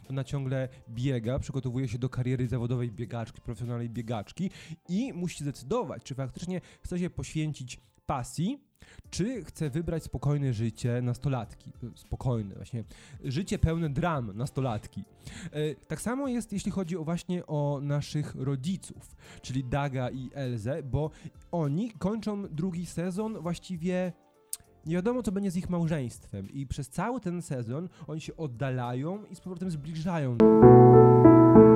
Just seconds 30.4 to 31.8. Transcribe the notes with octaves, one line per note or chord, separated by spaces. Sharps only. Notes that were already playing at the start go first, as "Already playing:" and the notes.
Already playing: A3 E4
B2
A4
E4
A3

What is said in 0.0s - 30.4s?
ona ciągle biega, przygotowuje się do kariery zawodowej biegaczki, profesjonalnej biegaczki i musi zdecydować, czy faktycznie chce się poświęcić pasji, czy chce wybrać spokojne życie nastolatki. Y, Spokojne, właśnie. Życie pełne dram nastolatki. E, Tak samo jest, jeśli chodzi o właśnie o naszych rodziców, czyli Daga i Elzę, bo oni kończą drugi sezon właściwie nie wiadomo, co będzie z ich małżeństwem i przez cały ten sezon oni się oddalają i z powrotem zbliżają